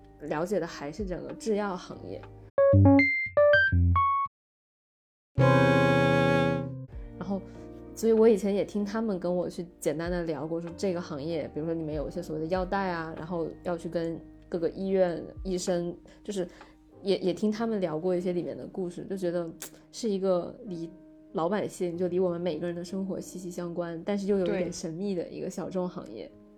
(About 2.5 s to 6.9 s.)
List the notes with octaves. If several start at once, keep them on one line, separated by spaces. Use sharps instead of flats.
C#5
G2
C#4
C7
D5
G6
F2
C#6
E2 C3 C#4 B4 C5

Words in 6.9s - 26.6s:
然后，所以我以前也听他们跟我去简单的聊过，说这个行业，比如说你们有一些所谓的药代啊，然后要去跟各个医院医生，就是。也也听他们聊过一些里面的故事，就觉得是一个离老百姓就离我们每个人的生活息息相关，但是又有一点神秘的一个小众行业。